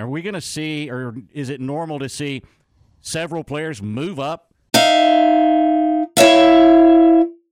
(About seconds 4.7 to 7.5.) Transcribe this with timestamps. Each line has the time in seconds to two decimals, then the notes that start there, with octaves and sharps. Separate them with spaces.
4.74 D#4 E5 F5
6.17 E4 C#5 E5 F5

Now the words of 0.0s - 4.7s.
Are we going to see, or is it normal to see several players move up,